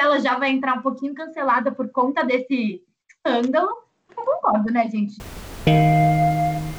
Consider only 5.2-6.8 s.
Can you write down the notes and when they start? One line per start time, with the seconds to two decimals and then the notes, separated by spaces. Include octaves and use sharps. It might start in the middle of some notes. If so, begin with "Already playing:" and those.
5.67 D#3 F5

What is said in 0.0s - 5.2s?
Ela já vai entrar um pouquinho cancelada por conta desse escândalo eu concordo, né, gente?